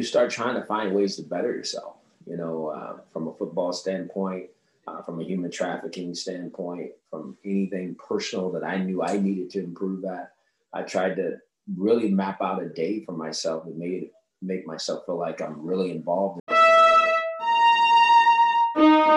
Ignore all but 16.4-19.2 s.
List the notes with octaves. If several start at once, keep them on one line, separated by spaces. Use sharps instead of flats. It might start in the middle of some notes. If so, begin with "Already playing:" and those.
E5
A#5
D#4